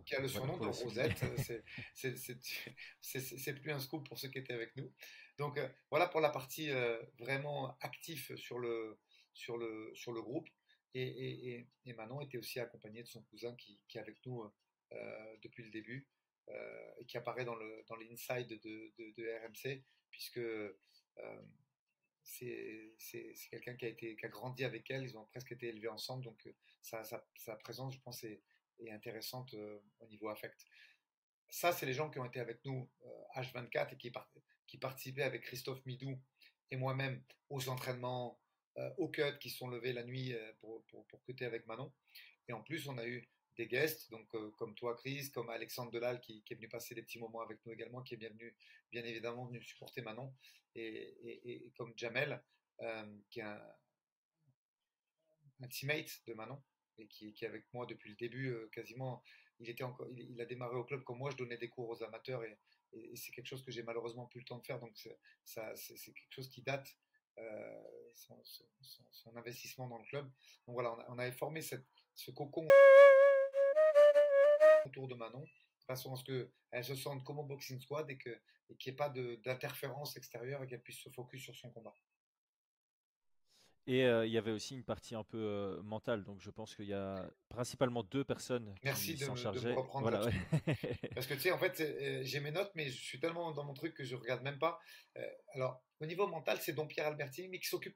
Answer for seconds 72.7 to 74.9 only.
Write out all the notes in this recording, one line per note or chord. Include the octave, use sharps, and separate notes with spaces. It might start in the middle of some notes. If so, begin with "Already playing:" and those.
Already playing: C#5
C#5
D#5
D5
D5
C#5
D5
D#5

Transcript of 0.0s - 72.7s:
qui a le surnom de Rosette. c'est plus un scoop pour ceux qui étaient avec nous. Donc euh, voilà pour la partie euh, vraiment active sur le, sur le, sur le groupe. Et, et, Manon était aussi accompagné de son cousin qui, qui est avec nous euh, depuis le début et qui apparaît dans l'inside dans de, de, de, RMC, puisque c'est quelqu'un qui a été qui a grandi avec elle, ils ont presque été élevés ensemble, donc euh, sa, présence, je pense, est, intéressante euh, au niveau affect. Ça, c'est les gens qui ont été avec nous H24 euh, et qui, qui participaient avec Christophe Midou et moi-même aux entraînements, au cut, qui sont levés la nuit pour, pour, pour cutter avec Manon. Et en plus, on a eu des guests, donc comme toi Chris, comme Alexandre Delal qui, est venu passer des petits moments avec nous également, qui est bienvenu, bien évidemment venu supporter Manon, et, comme Jamel, qui est un, teammate de Manon et qui, est avec moi depuis le début quasiment. Il, était encore, il, a démarré au club comme moi, je donnais des cours aux amateurs et, c'est quelque chose que j'ai malheureusement plus le temps de faire, donc c'est quelque chose qui date euh, son, investissement dans le club. Donc voilà, on, avait formé ce cocon